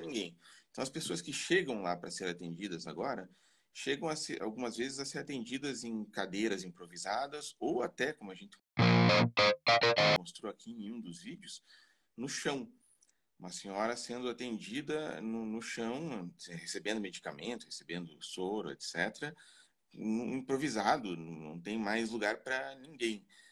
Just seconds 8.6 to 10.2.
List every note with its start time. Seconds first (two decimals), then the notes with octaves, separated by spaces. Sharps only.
8.79 A#2 F3 A#3
9.09 C5 D#5
9.39 C5 D#5
9.68 D5 F5
9.83 A#4 D5
9.98 D#3 A3 C5 D#5